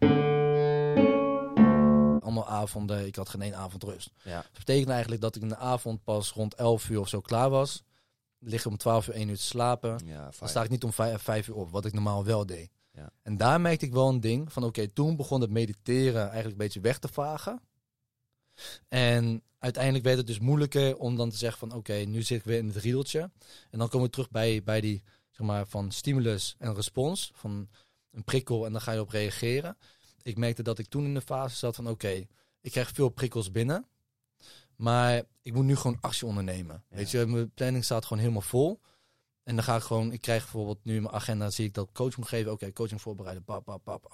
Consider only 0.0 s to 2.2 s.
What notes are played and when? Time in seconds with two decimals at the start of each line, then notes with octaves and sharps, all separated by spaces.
0.02 D3
0.97 C#4
1.57 D2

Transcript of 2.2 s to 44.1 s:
Allemaal avonden. Ik had geen één avond rust. Ja. Dat betekende eigenlijk dat ik in de avond pas rond 11 uur of zo klaar was. Lig om 12 uur 1 uur te slapen. Ja, Dan sta ik niet om vijf, vijf uur op, wat ik normaal wel deed. Ja. En daar merkte ik wel een ding van, oké, toen begon het mediteren eigenlijk een beetje weg te vagen. En uiteindelijk werd het dus moeilijker om dan te zeggen van, oké, nu zit ik weer in het riedeltje. En dan komen we terug bij, bij die, zeg maar, van stimulus en respons, van een prikkel en dan ga je op reageren. Ik merkte dat ik toen in de fase zat van, oké, ik krijg veel prikkels binnen. Maar ik moet nu gewoon actie ondernemen. Ja. Weet je, mijn planning staat gewoon helemaal vol. En dan ga ik gewoon, ik krijg bijvoorbeeld nu in mijn agenda, zie ik dat coach moet geven. Oké, coaching voorbereiden, pap, pap, pap.